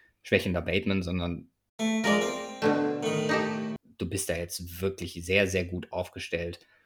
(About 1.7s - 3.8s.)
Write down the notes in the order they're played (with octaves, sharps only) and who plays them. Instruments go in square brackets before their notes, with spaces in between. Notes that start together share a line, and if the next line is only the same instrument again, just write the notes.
[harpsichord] A3
[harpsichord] F3 G#3 [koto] A#4 D5
[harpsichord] C4
[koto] B2 D3 A3
[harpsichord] A2 D#3
[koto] D#4 G4 A4